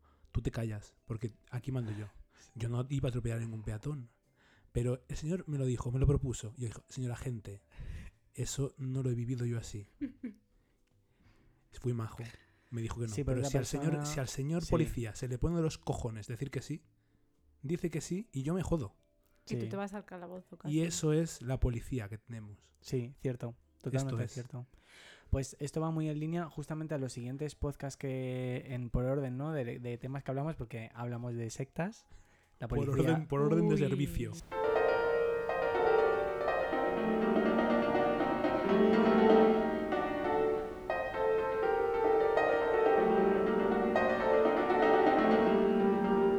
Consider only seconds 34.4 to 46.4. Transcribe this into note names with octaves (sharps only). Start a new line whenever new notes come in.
A4 C5
A#4 D5
C5 D#5
A#4 D5
C5 D#5
A#4 D5
F#4 A4
G4 A#4
A#4 D5
D5
C5 D#5
A#4 D5
C4 D#4
F#3
F#3 A3
G3 A#3
D#4
A#3 D4
C4 D#4
A#3 D4
A#3 D4
D4 F#4
C4 D#4
C4 D#4
G3
F#3 A3
G3 A#3
A3 C4
F#4 A4
D#4 G4
D4 F#4
F#4 A4
C5 D#5
A4 C5
A4 C5
C5
G4 A#4
A4
D#4 G4
A#4 D5
C5 D#5
A#4 D5
A4 C5
F#4 A4
D#4 G4
F#3 A3
G3
F#3
G3
F#3 A3
G3 A#3
A#3 D4
D4 F#4
C5 D#5
D5
A4 C5
A#3 D4
C4 D#4
D4 F#4
F#4 A4
D#4 G4
D4 F#4
C4 D#4
A3 C4
A#3
A3
G3 A#3
G3
G3
G3 A#3
G3